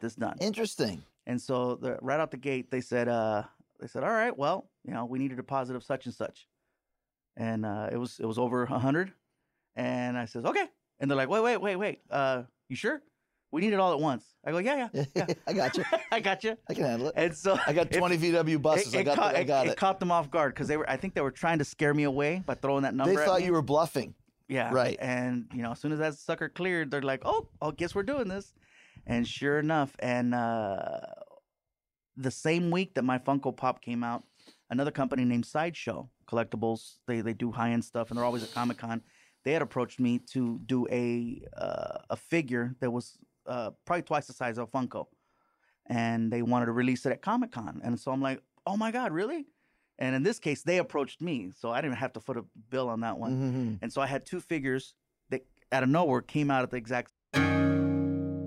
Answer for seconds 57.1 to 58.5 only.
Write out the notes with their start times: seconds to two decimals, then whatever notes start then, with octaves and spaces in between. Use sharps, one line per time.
57.34 F#2 D#3 C#4 D5 G#5